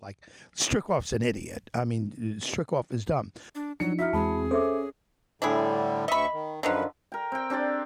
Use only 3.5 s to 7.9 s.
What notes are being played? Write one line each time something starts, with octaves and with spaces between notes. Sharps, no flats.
D4
F3 F#3 D4 D#4 C#7
D#4 E4 F#4 E5 F6 B6
E2 G#3 C4 G#4 A5 B5
C#4 A4 C5 E5 D6
A2 D3 G3 D4 E4 G#4
D2 D#5 E5 B5 C#6
D#3
F#2 D3 D#3 F3 B4
A#4 G5
C4 G5
C4 D4 G4 D5